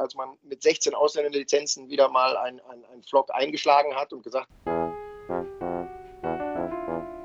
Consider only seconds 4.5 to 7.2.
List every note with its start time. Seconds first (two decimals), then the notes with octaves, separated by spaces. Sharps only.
4.66 E2 G#4
5.29 F2 G4
5.61 F2 F#4
6.23 E2 F#4
6.40 D4
6.55 F2 E4
6.71 F4
6.87 E2